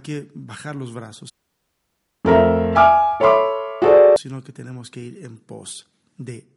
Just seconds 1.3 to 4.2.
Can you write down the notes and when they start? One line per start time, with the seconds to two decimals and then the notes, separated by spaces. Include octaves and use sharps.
2.25 F2 A3 A#4 E5
2.75 E5 G#5 D6 F6
3.20 A4 C#5 E5 B5 C6 D6
3.82 F#4 G#4 A4 C5 D5